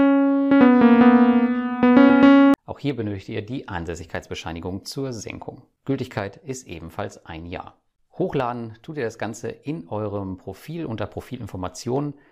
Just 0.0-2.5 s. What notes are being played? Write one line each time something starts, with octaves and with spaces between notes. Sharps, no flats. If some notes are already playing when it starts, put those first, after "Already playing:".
Already playing: C#4
C#4
B3
A#3
B3
B3
C#4
C#4
C#4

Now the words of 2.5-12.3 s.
Auch hier benötigt ihr die Ansässigkeitsbescheinigung zur Senkung. Gültigkeit ist ebenfalls ein Jahr. Hochladen tut ihr das Ganze in eurem Profil unter Profilinformationen.